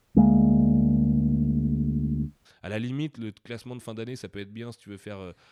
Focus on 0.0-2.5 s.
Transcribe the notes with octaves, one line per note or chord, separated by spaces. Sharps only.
D2 G#3 A#3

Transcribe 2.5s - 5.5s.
À la limite le classement de fin d'année ça peut être bien si tu veux faire euh,